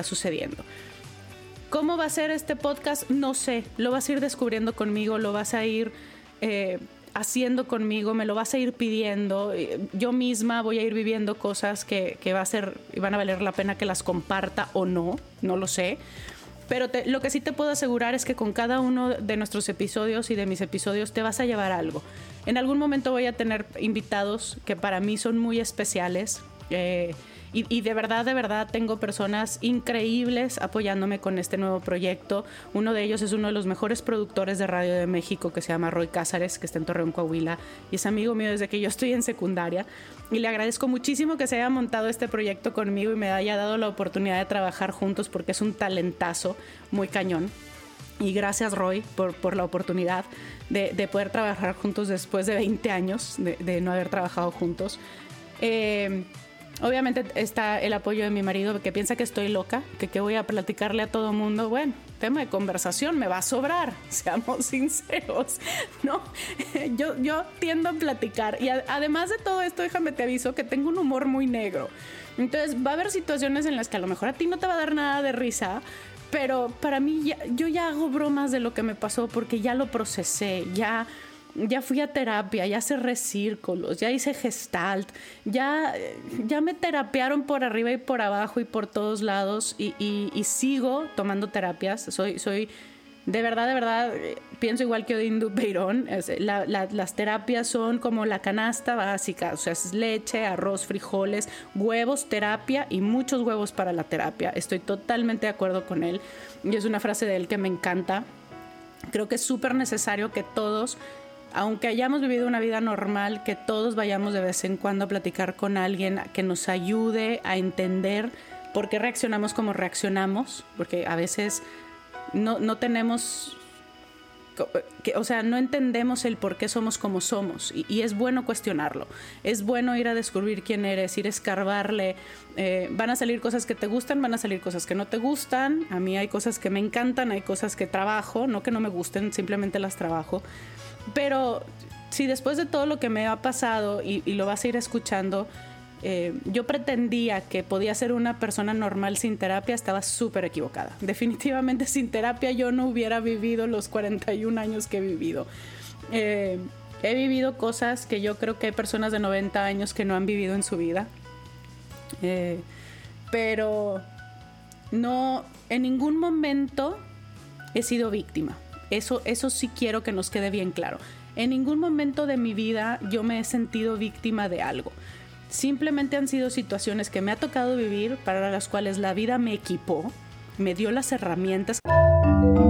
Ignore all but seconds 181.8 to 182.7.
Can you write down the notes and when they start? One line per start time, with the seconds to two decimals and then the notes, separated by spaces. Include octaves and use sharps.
181.85 F2 G#2 D3 E5 B5 A6
182.04 E5
182.23 D2 G3 D4
182.42 B4
182.55 D#2 A3 D#4 F5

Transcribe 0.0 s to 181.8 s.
sucediendo. ¿Cómo va a ser este podcast? No sé, lo vas a ir descubriendo conmigo, lo vas a ir eh, haciendo conmigo, me lo vas a ir pidiendo. Yo misma voy a ir viviendo cosas que, que va a ser, van a valer la pena que las comparta o no, no lo sé. Pero lo que sí te puedo asegurar es que con cada uno de nuestros episodios y de mis episodios te vas a llevar algo. En algún momento voy a tener invitados que para mí son muy especiales. Eh, Y, de verdad, de verdad, tengo personas increíbles apoyándome con este nuevo proyecto. Uno de ellos es uno de los mejores productores de radio de México que se llama Roy Cázares, que está en Torreón, Coahuila, y es amigo mío desde que yo estoy en secundaria. Y le agradezco muchísimo que se haya montado este proyecto conmigo y me haya dado la oportunidad de trabajar juntos porque es un talentazo muy cañón. Y gracias Roy por, por la oportunidad de, poder trabajar juntos después de 20 años de, no haber trabajado juntos. Eh, Obviamente está el apoyo de mi marido que piensa que estoy loca, que voy a platicarle a todo mundo. Bueno, tema de conversación me va a sobrar, seamos sinceros, ¿no? Yo, yo tiendo a platicar y además de todo esto, déjame te aviso que tengo un humor muy negro. Entonces va a haber situaciones en las que a lo mejor a ti no te va a dar nada de risa, pero para mí yo ya hago bromas de lo que me pasó porque ya lo procesé, ya ya fui a terapia, ya cerré círculos, ya hice gestalt, ya, ya me terapiaron por arriba y por abajo y por todos lados y, sigo tomando terapias. Soy, soy, de verdad, de verdad, pienso igual que Odín Dupeirón. las terapias son como la canasta básica, o sea, es leche, arroz, frijoles, huevos, terapia y muchos huevos para la terapia. Estoy totalmente de acuerdo con él y es una frase de él que me encanta. Creo que es súper necesario que todos aunque hayamos vivido una vida normal, que todos vayamos de vez en cuando a platicar con alguien que nos ayude a entender por qué reaccionamos como reaccionamos, porque a veces no, no tenemos o sea, no entendemos el por qué somos como somos y, es bueno cuestionarlo. Es bueno ir a descubrir quién eres, ir a escarbarle. Eh, van a salir cosas que te gustan, van a salir cosas que no te gustan. A mí hay cosas que me encantan, hay cosas que trabajo, no que no me gusten, simplemente las trabajo. Pero si después de todo lo que me ha pasado y, lo vas a ir escuchando, eh, yo pretendía que podía ser una persona normal sin terapia, estaba súper equivocada. Definitivamente sin terapia yo no hubiera vivido los 41 años que he vivido. Eh, he vivido cosas que yo creo que hay personas de 90 años que no han vivido en su vida. Eh, pero no, en ningún momento he sido víctima. Eso, eso sí quiero que nos quede bien claro. En ningún momento de mi vida yo me he sentido víctima de algo. Simplemente han sido situaciones que me ha tocado vivir para las cuales la vida me equipó, me dio las herramientas